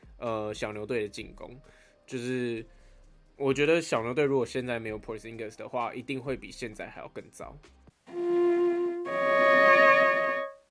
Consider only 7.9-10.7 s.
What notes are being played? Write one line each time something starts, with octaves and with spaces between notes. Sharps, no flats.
F4
C#5 D#5